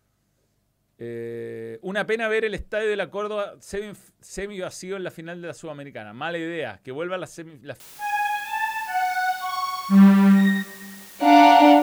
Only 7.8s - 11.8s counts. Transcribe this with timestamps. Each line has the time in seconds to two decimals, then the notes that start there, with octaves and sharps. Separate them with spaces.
7.97 G#5
8.42 A5
8.86 F#5
9.39 C#6
9.88 G3
10.28 A#6
11.23 D4 F5 F#5 A#5